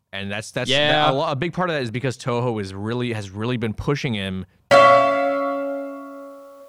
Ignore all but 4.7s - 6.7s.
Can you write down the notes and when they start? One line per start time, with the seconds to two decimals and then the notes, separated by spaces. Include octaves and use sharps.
4.71 C#4 E5 F5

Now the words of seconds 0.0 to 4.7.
and that's that's Yeah. a, a big part of that is because Toho is really has really been pushing him